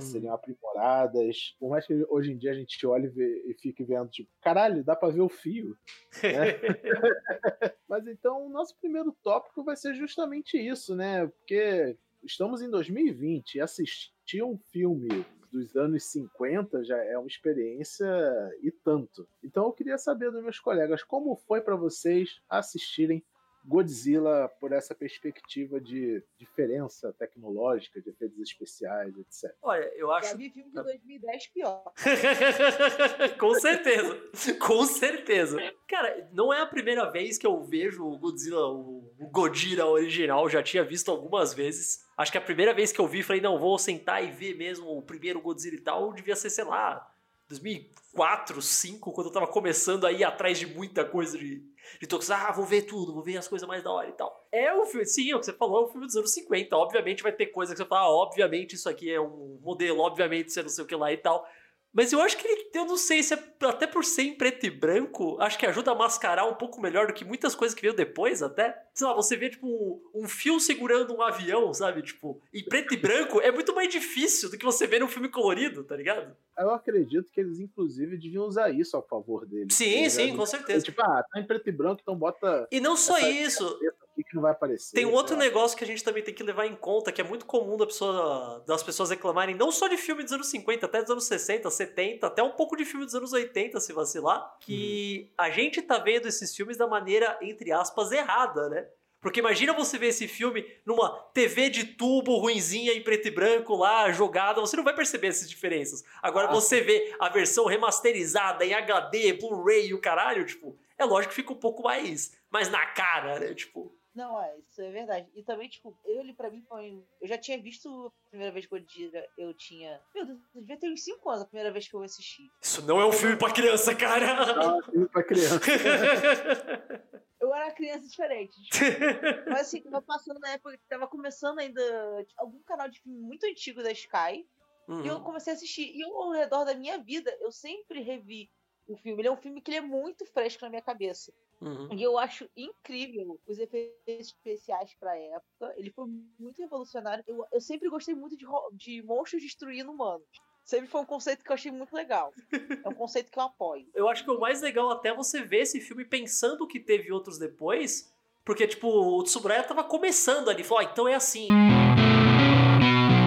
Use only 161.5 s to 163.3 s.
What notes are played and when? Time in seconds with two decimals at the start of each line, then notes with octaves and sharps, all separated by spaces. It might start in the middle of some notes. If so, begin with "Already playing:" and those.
Already playing: G#3
161.69 B2
161.97 B2 A3
162.25 B2
162.39 C#4
162.53 B2
162.81 B2 B3
163.09 B2 F#3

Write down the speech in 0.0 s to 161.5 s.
Hum. Seriam aprimoradas. Por mais que hoje em dia a gente olhe e, vê, e fique vendo, tipo, caralho, dá pra ver o fio. Né? Mas então, o nosso primeiro tópico vai ser justamente isso, né? Porque estamos em 2020 e assistir um filme dos anos 50 já é uma experiência e tanto. Então eu queria saber dos meus colegas como foi para vocês assistirem Godzilla por essa perspectiva de diferença tecnológica, de efeitos especiais, etc. Olha, eu acho. Já vi filme de 2010 pior. Com certeza. Com certeza. Cara, não é a primeira vez que eu vejo o Godzilla, o Godira original, já tinha visto algumas vezes. Acho que a primeira vez que eu vi, falei, não, vou sentar e ver mesmo o primeiro Godzilla e tal, devia ser, sei lá, 2004, 2005, quando eu tava começando a ir atrás de muita coisa de, de toques. Ah, vou ver tudo, vou ver as coisas mais da hora e tal. É o filme, sim, é o que você falou, é o filme dos anos 50. Obviamente vai ter coisa que você fala, ah, obviamente isso aqui é um modelo, obviamente você não sei o que lá e tal. Mas eu acho que ele, eu não sei se é, até por ser em preto e branco, acho que ajuda a mascarar um pouco melhor do que muitas coisas que veio depois até. Sei lá, você vê tipo um, um fio segurando um avião, sabe? Tipo, em preto e branco é muito mais difícil do que você vê num filme colorido, tá ligado? Eu acredito que eles inclusive deviam usar isso a favor deles. Sim, tá sim, com certeza. É, tipo, ah, tá em preto e branco, então bota. E não só isso que, que não vai aparecer. Tem um outro negócio que a gente também tem que levar em conta, que é muito comum da pessoa, das pessoas reclamarem, não só de filme dos anos 50, até dos anos 60, 70, até um pouco de filme dos anos 80, se vacilar, que hum. a gente tá vendo esses filmes da maneira, entre aspas, errada, né? Porque imagina você ver esse filme numa TV de tubo ruinzinha em preto e branco lá, jogada, você não vai perceber essas diferenças. Agora ah, você vê a versão remasterizada em HD, Blu-ray e o caralho, tipo, é lógico que fica um pouco mais, mais na cara, né? Tipo, não, é, isso é verdade. E também, tipo, ele pra mim foi. Eu já tinha visto a primeira vez que Godzilla, eu tinha. Meu Deus, eu devia ter uns 5 anos a primeira vez que eu assisti. Isso não é um filme pra criança, cara! Não, é um filme pra criança. eu era criança diferente. Mas assim, tava passando na época que tava começando ainda tipo, algum canal de filme muito antigo da Sky. Uhum. E eu comecei a assistir. E eu, ao redor da minha vida, eu sempre revi o filme. Ele é um filme que ele é muito fresco na minha cabeça. Uhum. E eu acho incrível os efeitos especiais pra época. Ele foi muito revolucionário. Eu, eu sempre gostei muito de, de monstros destruindo humanos. Sempre foi um conceito que eu achei muito legal. É um conceito que eu apoio. Eu acho que o mais legal até é você ver esse filme pensando que teve outros depois porque, tipo, o Tsuburaya tava começando ali, falou, ah, então é assim.